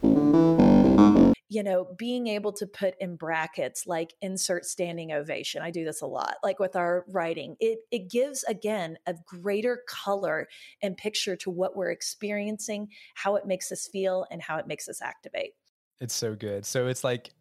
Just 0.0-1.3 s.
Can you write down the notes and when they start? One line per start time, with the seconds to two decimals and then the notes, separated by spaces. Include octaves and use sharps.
0.03 A1
0.15 D3
0.33 E3
0.58 G1
0.84 C2
0.97 G#2
1.14 F#1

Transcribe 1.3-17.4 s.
you know, being able to put in brackets like insert standing ovation. I do this a lot, like with our writing. It it gives again a greater color and picture to what we're experiencing, how it makes us feel and how it makes us activate. It's so good. So it's like